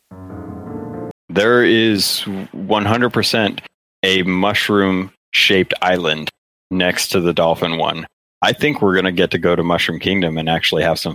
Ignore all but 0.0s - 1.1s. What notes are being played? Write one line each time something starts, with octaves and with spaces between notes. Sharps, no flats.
F#2
F2 G#2
G#2 B2
A#2 D3
D3 F3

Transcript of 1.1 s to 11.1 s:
There is 100% a mushroom shaped island next to the dolphin one. I think we're going to get to go to Mushroom Kingdom and actually have some